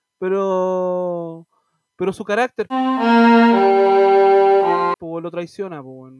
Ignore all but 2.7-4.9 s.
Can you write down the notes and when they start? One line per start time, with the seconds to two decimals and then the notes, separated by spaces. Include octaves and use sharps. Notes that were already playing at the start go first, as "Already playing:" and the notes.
Already playing: C4
2.99 A#3
3.54 G3
4.64 F3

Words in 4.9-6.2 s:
pues, lo traiciona pues,